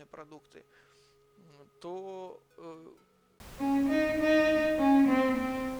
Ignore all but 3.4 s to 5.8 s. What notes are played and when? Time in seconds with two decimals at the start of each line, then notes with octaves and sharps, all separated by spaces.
3.59 C#4
3.89 D#4
4.20 D#4
4.78 C#4
5.08 C4
5.37 C4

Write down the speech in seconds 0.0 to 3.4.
продукты, то э,